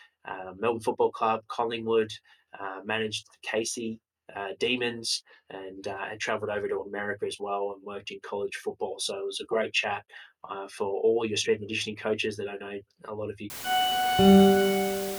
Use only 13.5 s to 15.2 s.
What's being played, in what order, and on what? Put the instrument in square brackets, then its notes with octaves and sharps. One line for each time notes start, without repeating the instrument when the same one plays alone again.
[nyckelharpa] F#5
[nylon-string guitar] G3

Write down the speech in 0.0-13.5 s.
uh, Melbourne Football Club, Collingwood, uh, managed Casey uh, Demons, and, uh, and travelled over to America as well and worked in college football. So it was a great chat uh, for all your strength and conditioning coaches that I know a lot of you